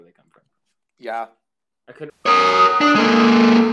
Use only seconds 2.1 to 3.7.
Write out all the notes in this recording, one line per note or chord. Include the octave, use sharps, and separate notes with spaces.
A#4 C#5 D#6
D4 D#6
G#3 A#3 A4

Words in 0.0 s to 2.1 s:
where they come from. Yeah, I couldn't